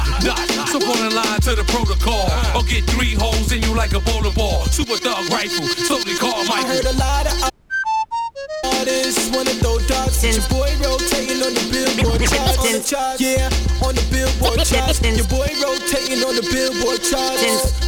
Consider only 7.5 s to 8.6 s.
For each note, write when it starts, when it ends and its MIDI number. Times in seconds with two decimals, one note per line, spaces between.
7.71 7.83 91
7.85 8.02 81
8.11 8.27 82
8.35 8.46 73
8.48 8.61 75